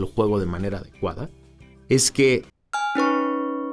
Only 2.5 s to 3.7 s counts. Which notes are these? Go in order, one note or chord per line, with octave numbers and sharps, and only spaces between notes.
G#5 F6
C#4 D#4 B4 C#6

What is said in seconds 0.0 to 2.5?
juego de manera adecuada es que